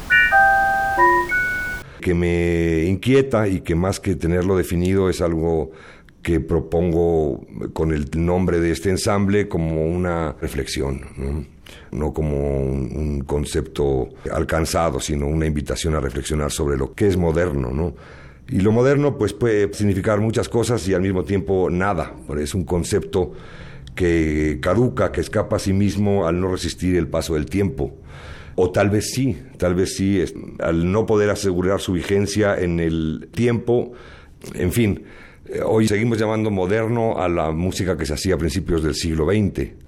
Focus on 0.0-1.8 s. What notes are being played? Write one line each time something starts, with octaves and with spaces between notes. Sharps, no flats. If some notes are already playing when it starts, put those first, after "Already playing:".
F#6 A6 A#6 D7 F7
E5 G5 D#6 G6
F4 C#5 B5 A#6
F#6 C#7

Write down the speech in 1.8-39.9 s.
que me inquieta y que más que tenerlo definido es algo que propongo con el nombre de este ensamble como una reflexión, no, como un, concepto alcanzado, sino una invitación a reflexionar sobre lo que es moderno, ¿no? Y lo moderno pues puede significar muchas cosas y al mismo tiempo nada, es un concepto que caduca, que escapa a sí mismo al no resistir el paso del tiempo. O tal vez sí, tal vez sí, al no poder asegurar su vigencia en el tiempo, en fin, hoy seguimos llamando moderno a la música que se hacía a principios del siglo XX,